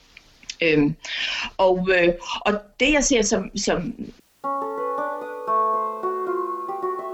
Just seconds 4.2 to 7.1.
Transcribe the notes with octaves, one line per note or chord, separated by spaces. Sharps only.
C#4
A4
B4
D4
D#6
A3
C5
F#4
F4
G4
F#4
E5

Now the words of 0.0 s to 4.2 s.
Øhm, og, øh, og det jeg ser som, som,